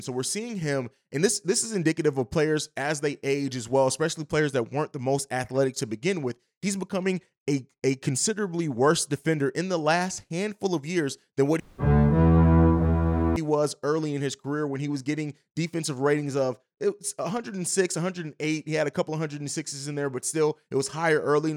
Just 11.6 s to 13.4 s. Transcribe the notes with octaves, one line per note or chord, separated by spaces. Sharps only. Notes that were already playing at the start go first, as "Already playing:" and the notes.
D2 D3
E2 E3
E2 E3